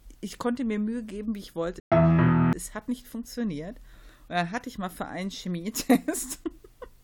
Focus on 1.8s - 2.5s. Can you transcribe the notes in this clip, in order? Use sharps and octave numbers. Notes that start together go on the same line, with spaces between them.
E2 E5
B2